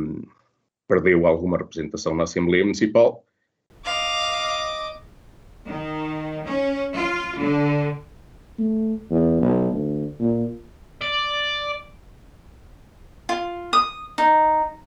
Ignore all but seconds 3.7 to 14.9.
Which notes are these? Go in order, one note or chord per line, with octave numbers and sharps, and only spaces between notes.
D#5 F5 D6
D#3
C#4
F4
D3
A3
E2
B1
D2
A#2
D5
F4
D#6
D#4